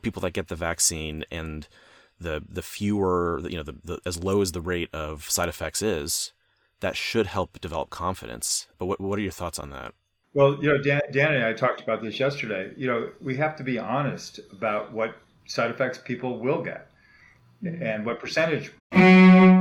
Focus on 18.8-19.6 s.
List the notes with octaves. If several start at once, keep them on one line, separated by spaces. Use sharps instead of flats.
F#3